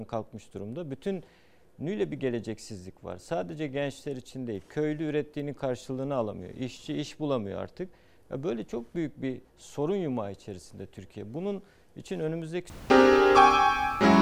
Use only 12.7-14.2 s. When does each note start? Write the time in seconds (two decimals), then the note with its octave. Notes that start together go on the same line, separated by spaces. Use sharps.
12.90 C4 D4 G4 G#4 A#4
13.35 G5 G#5 C#6 D6 E6
14.01 F#3 G#3 C#4 E4 F#4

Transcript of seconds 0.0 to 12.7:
kalkmış durumda. Bütün nüyle bir geleceksizlik var. Sadece gençler için değil. Köylü ürettiğinin karşılığını alamıyor. İşçi iş bulamıyor artık. Ya böyle çok büyük bir sorun yumağı içerisinde Türkiye. Bunun için önümüzdeki